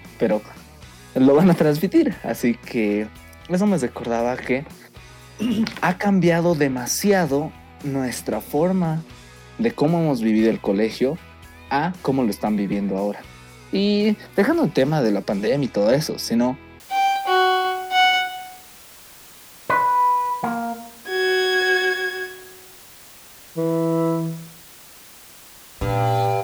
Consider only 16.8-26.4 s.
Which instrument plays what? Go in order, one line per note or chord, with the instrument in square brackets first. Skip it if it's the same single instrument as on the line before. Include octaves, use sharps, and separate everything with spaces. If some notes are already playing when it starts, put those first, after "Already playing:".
[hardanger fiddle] G5
F#4
F#5
[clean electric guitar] B4
A#3
[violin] F#4 G#6
[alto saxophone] E3
[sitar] G2 [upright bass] A#2 C#3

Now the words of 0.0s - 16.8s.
pero lo van a transmitir. Así que eso me recordaba que ha cambiado demasiado nuestra forma de cómo hemos vivido el colegio a cómo lo están viviendo ahora. Y dejando el tema de la pandemia y todo eso, sino